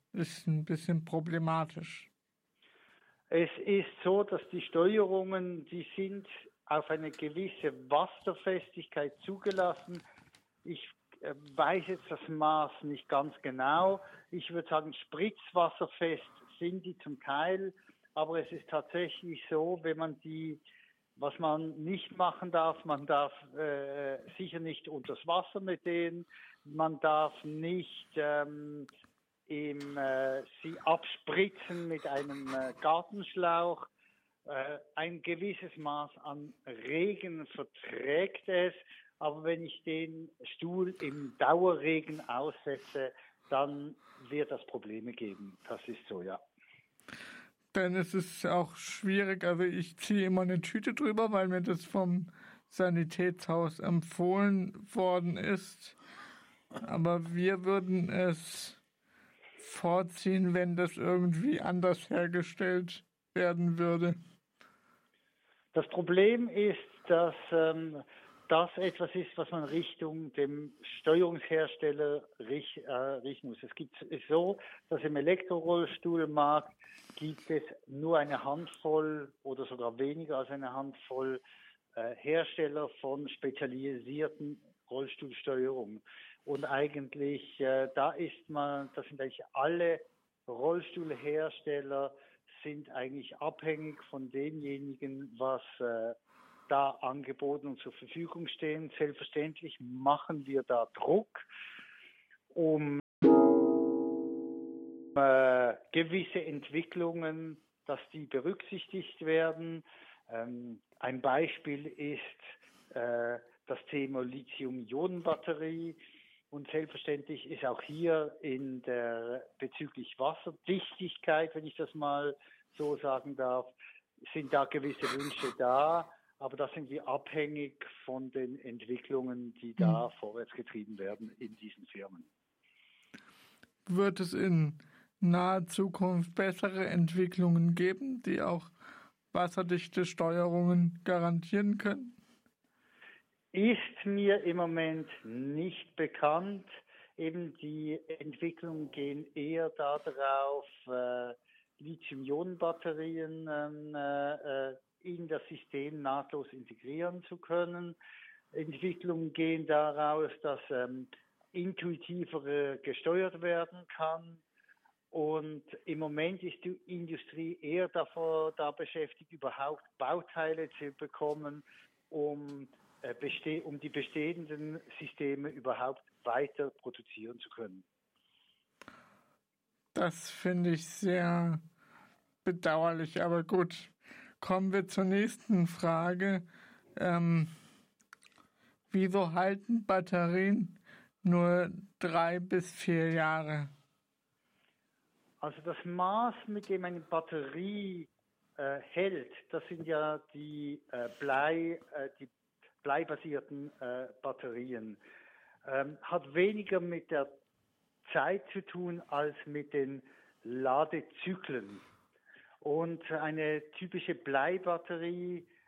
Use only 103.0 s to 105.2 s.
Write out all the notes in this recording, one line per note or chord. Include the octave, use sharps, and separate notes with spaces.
C4 C#4 E4 G#4 A#4